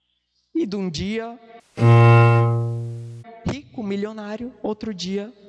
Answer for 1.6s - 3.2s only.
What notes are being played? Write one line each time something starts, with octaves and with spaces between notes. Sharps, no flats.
A#2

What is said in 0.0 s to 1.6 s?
E de um dia